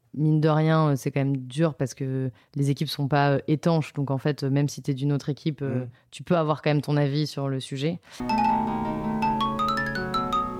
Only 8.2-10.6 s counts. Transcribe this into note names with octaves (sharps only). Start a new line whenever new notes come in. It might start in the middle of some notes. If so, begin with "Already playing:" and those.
Already playing: B2 D#4
A3 A5
G#5
D#2 A5
D#2
D#3
A3
C#3 A5
C#4 C#6
C#3 D#6
E6
C#3 A6
G#6
F#3 F#6
B2 E6
F#3 D#6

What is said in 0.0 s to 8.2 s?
mine de rien, euh, c'est quand même dur parce que les équipes sont pas euh, étanches. Donc en fait, euh, même si tu es d'une autre équipe, Mm. tu peux avoir quand même ton avis sur le sujet.